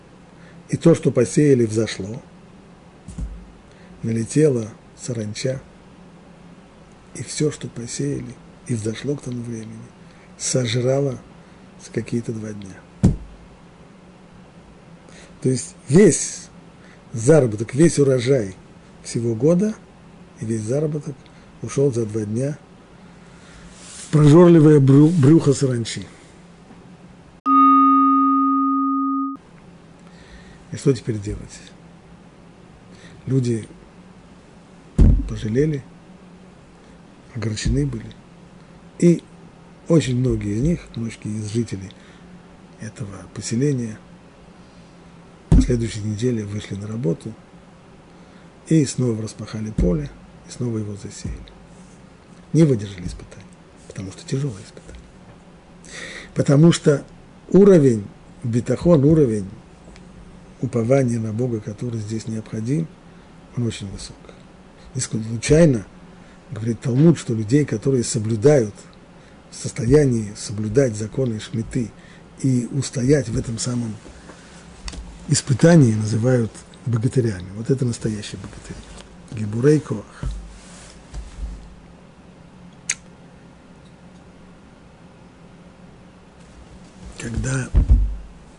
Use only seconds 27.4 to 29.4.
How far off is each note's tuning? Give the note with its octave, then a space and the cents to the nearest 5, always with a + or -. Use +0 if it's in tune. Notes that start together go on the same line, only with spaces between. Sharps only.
C#4 -30 D#6 -10